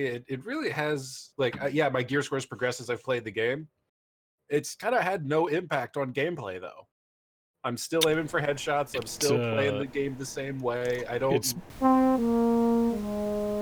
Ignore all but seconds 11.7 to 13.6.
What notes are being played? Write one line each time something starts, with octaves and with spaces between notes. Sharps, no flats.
C4
A#3
G#3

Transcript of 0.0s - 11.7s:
it, it really has like uh, yeah, my gear scores progress as I've played the game. It's kind of had no impact on gameplay though. I'm still aiming for headshots. I'm still playing uh, the game the same way. I don't. It's